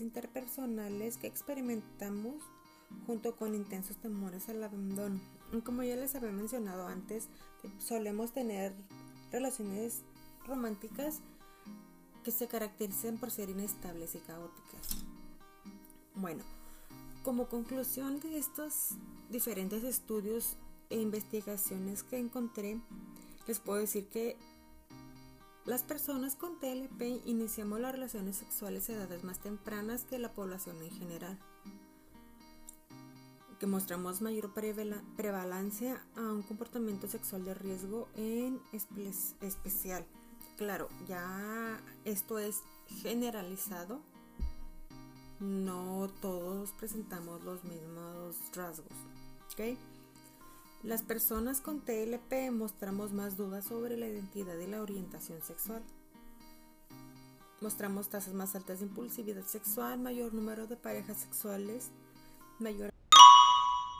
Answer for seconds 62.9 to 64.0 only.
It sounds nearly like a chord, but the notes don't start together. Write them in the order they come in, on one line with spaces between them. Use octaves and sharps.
D#6 C#6 B5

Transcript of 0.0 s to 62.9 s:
interpersonales que experimentamos junto con intensos temores al abandono. Como ya les había mencionado antes, solemos tener relaciones románticas que se caracterizan por ser inestables y caóticas. Bueno, como conclusión de estos diferentes estudios e investigaciones que encontré, les puedo decir que las personas con TLP iniciamos las relaciones sexuales a edades más tempranas que la población en general, que mostramos mayor prevalencia a un comportamiento sexual de riesgo en especial. Claro, ya esto es generalizado, no todos presentamos los mismos rasgos. ¿ok?, las personas con TLP mostramos más dudas sobre la identidad y la orientación sexual. Mostramos tasas más altas de impulsividad sexual, mayor número de parejas sexuales, mayor